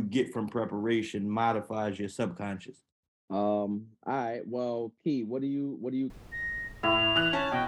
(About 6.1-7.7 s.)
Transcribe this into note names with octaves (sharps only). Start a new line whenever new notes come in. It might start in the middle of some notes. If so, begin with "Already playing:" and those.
A#6
A2 E4 F7
E3 F#6
C#4 A5
B2 G5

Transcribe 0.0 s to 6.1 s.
get from preparation modifies your subconscious. Um, all right. Well, Key, what do you what do you